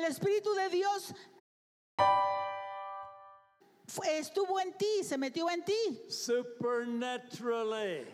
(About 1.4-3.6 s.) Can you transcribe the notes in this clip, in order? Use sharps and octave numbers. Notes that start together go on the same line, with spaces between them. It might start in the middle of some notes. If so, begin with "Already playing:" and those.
D5 G5 B5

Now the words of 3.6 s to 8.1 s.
fu- estuvo en ti, se metió en ti. supernaturally.